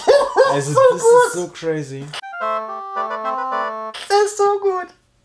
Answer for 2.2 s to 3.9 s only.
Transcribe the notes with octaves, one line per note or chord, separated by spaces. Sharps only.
G5
F5
A3 C5 E5
G4
A3 B4 D5
B4 D5
C4 C5 E5
B4
A3 B4 D5